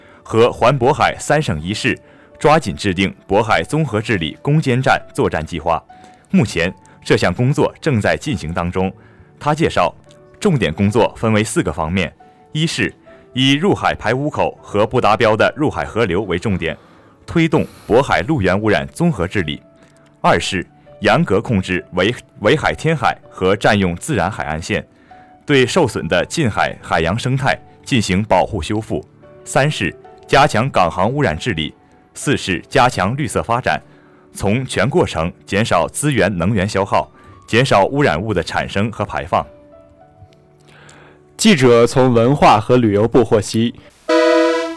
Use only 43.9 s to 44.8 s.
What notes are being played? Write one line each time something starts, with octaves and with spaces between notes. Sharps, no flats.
E4 B4 D#5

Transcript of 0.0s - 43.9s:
和环渤海三省一市，抓紧制定渤海综合治理攻坚战作战计划。目前，这项工作正在进行当中。他介绍，重点工作分为四个方面：一是以入海排污口和不达标的入海河流为重点。推动渤海陆源污染综合治理；二是严格控制围围海填海和占用自然海岸线，对受损的近海海洋生态进行保护修复；三是加强港航污染治理；四是加强绿色发展，从全过程减少资源能源消耗，减少污染物的产生和排放。记者从文化和旅游部获悉，